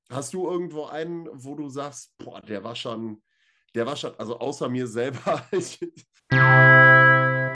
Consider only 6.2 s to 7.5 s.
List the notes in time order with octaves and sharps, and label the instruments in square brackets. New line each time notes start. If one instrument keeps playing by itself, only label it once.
[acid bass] C3 [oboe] E4